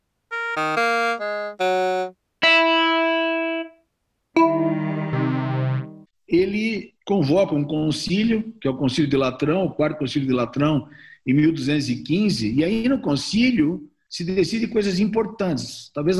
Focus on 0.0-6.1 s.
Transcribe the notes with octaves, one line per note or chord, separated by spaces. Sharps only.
A#4
D#3
A#3
G#3
F#3
E4 E5
D#3 G3 E4
C3